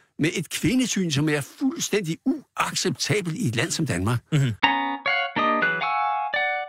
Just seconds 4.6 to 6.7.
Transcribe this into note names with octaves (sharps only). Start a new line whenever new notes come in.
B3 C#4 A#5
C#5 F5 F#5
A#3 D4 G4 D#5 D#6
E3 F#3 G#4 B4 F#6
F5 F#5 G#5 C#6 E6
D5 F#5